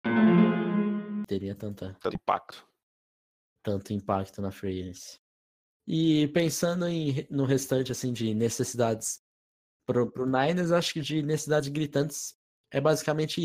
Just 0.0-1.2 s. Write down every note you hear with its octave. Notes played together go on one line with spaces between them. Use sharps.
A#2
A3
F3
G#3